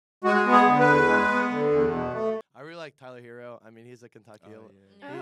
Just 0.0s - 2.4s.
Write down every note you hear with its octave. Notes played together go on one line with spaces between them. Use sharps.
G#3 F#4
B3
G#4
D3
B4
E2
G#3
B3
D3
E2
B2
A3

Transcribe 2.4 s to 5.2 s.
I really like Tyler Herro. I mean, he's a Kentucky. Oh, He, yeah.